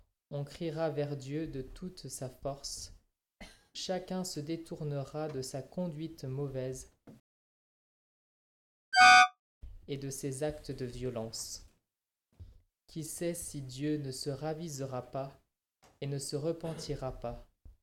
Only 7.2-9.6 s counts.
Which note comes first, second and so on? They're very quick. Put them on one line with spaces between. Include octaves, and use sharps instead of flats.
G6 F#5 D#6 D6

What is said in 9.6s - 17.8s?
et de ses actes de violence. Qui sait si Dieu ne se ravisera pas et ne se repentira pas,